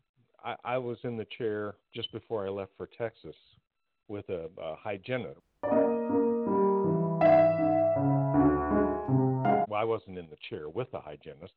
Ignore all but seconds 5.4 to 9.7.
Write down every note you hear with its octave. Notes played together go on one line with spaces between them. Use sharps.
D5
A#3 D#5
A#3
G3
E3
G#2 E5
G#2
C#3
D2
G#3
C3
G#3 F5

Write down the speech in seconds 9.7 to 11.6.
Well, I wasn't in the chair with the hygienist.